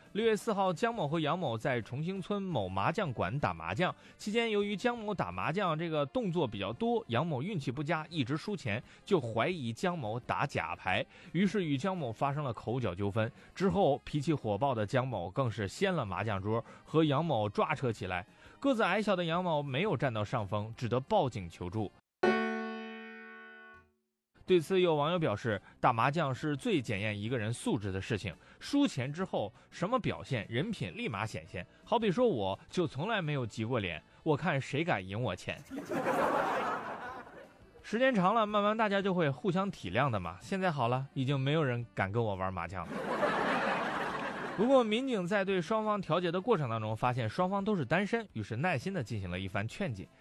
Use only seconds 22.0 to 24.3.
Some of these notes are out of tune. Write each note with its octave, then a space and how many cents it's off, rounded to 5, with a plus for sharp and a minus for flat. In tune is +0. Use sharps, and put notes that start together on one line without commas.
A3 +20 F#4 +0